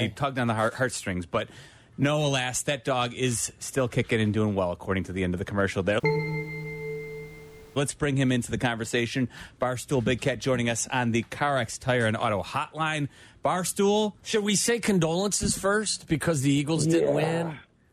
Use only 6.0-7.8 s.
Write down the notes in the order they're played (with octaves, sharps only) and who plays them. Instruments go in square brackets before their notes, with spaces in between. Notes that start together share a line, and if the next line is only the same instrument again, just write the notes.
[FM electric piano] D#3 A4 C7